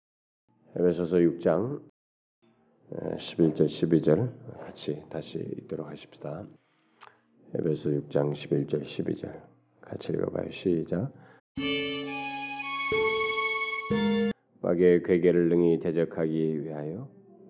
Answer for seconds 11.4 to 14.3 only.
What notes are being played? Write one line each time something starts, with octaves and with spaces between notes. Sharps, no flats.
C#4 A4 D5
G#5 D#7
C#6
A4
G#3 A#4 F5 A6